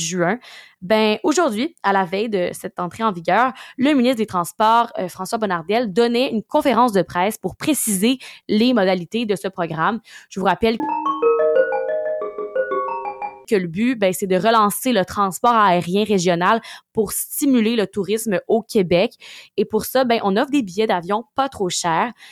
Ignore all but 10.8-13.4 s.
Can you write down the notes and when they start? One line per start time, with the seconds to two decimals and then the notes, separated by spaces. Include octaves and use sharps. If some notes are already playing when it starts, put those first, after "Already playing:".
Already playing: D#4
10.89 A#5
11.06 C#6
11.22 A#4
11.39 D#5
11.56 C5
11.72 G#5
11.88 D#5
12.05 D#5
12.21 G#4
12.38 G#4
12.56 C5
12.71 G4
12.88 A#5
13.05 G#5
13.22 G#5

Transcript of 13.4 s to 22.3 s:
que le but, ben, c'est de relancer le transport aérien régional pour stimuler le tourisme au Québec. Et pour ça, ben, on offre des billets d'avion pas trop chers.